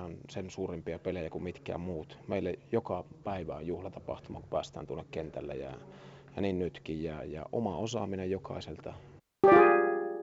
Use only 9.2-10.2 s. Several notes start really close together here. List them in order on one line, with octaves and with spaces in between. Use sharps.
G4 D5 F4 G#4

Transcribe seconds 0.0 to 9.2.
on sen suurimpia pelejä kuin mitkään muut. Meille joka päivä on juhlatapahtuma, kun päästään tuonne kentälle ja, ja niin nytkin. Ja, ja oma osaaminen jokaiselta